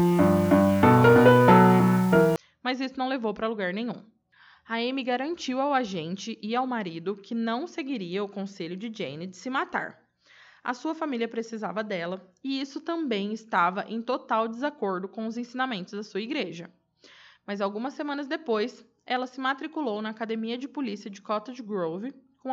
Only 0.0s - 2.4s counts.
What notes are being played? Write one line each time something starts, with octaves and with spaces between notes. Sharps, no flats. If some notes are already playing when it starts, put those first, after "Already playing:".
Already playing: F3
G2
G2
B2 A4
A#4
B2
B4
F#3 A4
F#3
E3 A#4